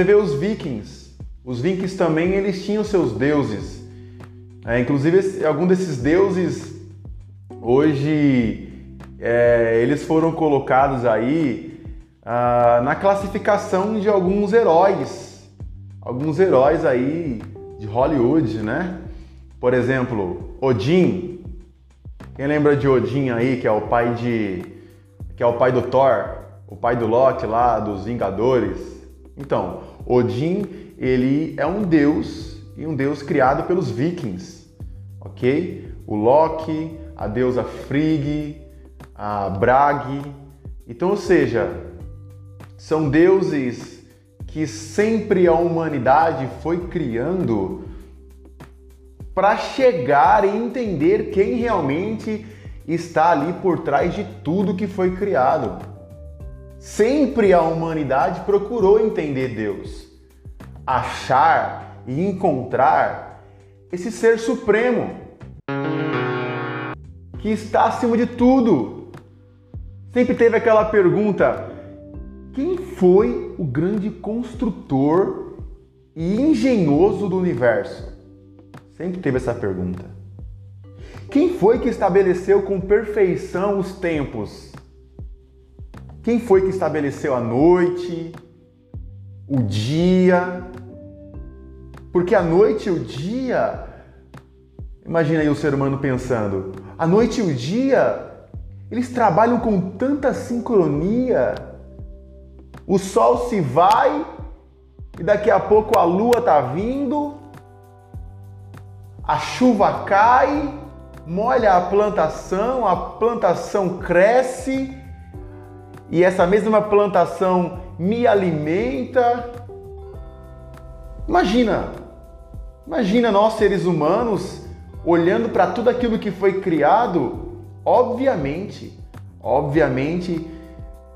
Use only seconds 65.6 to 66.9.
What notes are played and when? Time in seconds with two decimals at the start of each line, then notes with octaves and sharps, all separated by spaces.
65.68 C#3
65.84 D#3
65.99 D#3
66.13 B2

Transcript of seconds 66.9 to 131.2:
que está acima de tudo. Sempre teve aquela pergunta: quem foi o grande construtor e engenhoso do universo? Sempre teve essa pergunta. Quem foi que estabeleceu com perfeição os tempos? Quem foi que estabeleceu a noite, o dia, porque a noite e o dia, imagina aí o ser humano pensando, a noite e o dia, eles trabalham com tanta sincronia. O sol se vai e daqui a pouco a lua tá vindo, a chuva cai, molha a plantação, a plantação cresce e essa mesma plantação me alimenta. Imagina, Imagina nós seres humanos olhando para tudo aquilo que foi criado, obviamente, obviamente,